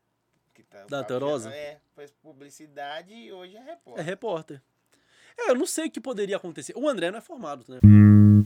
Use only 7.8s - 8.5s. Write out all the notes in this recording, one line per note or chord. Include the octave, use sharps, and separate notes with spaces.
G#2